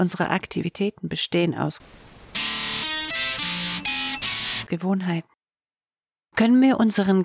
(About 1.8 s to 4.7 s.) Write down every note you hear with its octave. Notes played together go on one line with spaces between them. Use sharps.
A2 D3
D#4
C5 E5
F3 D4
C4 G#5
A2 F#4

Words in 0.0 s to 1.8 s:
unserer Aktivitäten bestehen aus